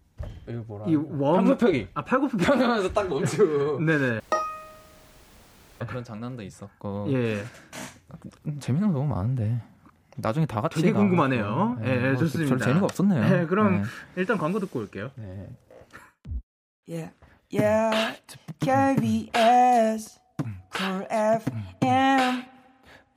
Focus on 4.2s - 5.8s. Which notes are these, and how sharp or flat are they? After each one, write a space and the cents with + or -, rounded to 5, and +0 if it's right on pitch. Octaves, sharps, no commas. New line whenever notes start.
D#5 +5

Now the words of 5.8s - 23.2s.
아, 그런 장난도 있었고 예. 음, 재밌는 거 너무 많은데 나중에 다 같이 되게. 궁금하네요. 예, 예, 뭐 좋습니다. 별로 재미가 없었네요. 네, 그럼 네. 일단 광고 듣고 올게요. 네. Yeah, yeah. KBS, Cool FM,